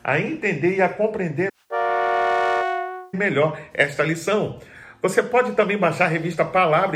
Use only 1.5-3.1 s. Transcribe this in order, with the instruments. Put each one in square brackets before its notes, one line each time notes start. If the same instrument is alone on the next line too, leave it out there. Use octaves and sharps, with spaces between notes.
[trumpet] F#4 [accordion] A#4 D5 [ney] F5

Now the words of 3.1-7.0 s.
melhor esta lição. Você pode também baixar a revista Palavra